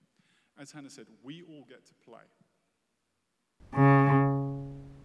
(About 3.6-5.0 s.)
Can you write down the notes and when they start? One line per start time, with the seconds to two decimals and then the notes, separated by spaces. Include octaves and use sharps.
3.75 C#3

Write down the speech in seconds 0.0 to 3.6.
as Hannah said, we all get to play.